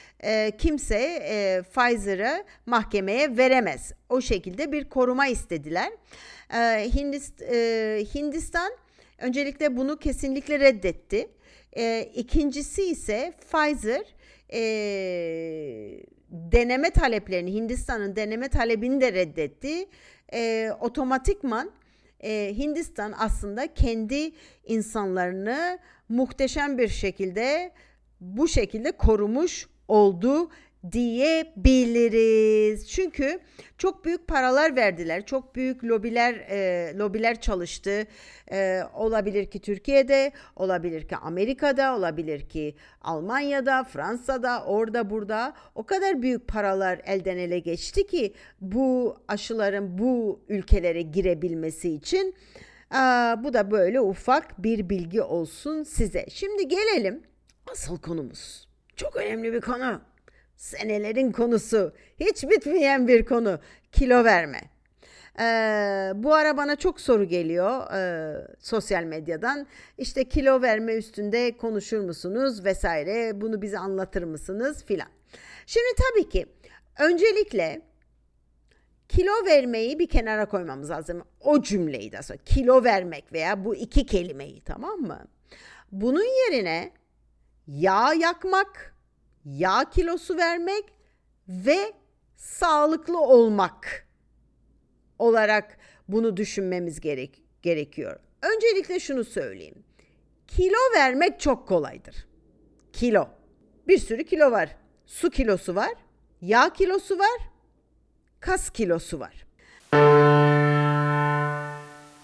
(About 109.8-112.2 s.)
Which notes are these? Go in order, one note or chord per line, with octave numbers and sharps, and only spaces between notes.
D3 A4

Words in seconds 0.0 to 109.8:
e, kimse e, Pfizer'ı mahkemeye veremez. O şekilde bir koruma istediler. E, Hindist, e, Hindistan öncelikle bunu kesinlikle reddetti. E, ikincisi ise Pfizer e, deneme taleplerini Hindistan'ın deneme talebini de reddetti. E, otomatikman e, Hindistan aslında kendi insanlarını muhteşem bir şekilde bu şekilde korumuş oldu diyebiliriz. Çünkü çok büyük paralar verdiler. Çok büyük lobiler e, lobiler çalıştı. E, olabilir ki Türkiye'de, olabilir ki Amerika'da, olabilir ki Almanya'da, Fransa'da, orada burada o kadar büyük paralar elden ele geçti ki bu aşıların bu ülkelere girebilmesi için Aa, bu da böyle ufak bir bilgi olsun size. Şimdi gelelim asıl konumuz. Çok önemli bir konu. Senelerin konusu. Hiç bitmeyen bir konu. Kilo verme. Ee, bu ara bana çok soru geliyor e, sosyal medyadan. İşte kilo verme üstünde konuşur musunuz vesaire bunu bize anlatır mısınız filan. Şimdi tabii ki öncelikle kilo vermeyi bir kenara koymamız lazım. O cümleyi de sonra kilo vermek veya bu iki kelimeyi tamam mı? Bunun yerine yağ yakmak, yağ kilosu vermek ve sağlıklı olmak olarak bunu düşünmemiz gerek gerekiyor. Öncelikle şunu söyleyeyim. Kilo vermek çok kolaydır. Kilo. Bir sürü kilo var. Su kilosu var, yağ kilosu var, kas kilosu var.